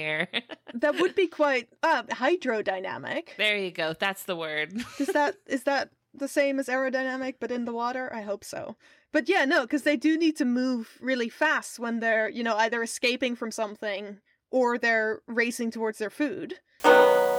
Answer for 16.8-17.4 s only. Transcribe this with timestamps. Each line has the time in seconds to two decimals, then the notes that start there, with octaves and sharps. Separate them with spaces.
16.84 D#3 F#3 B3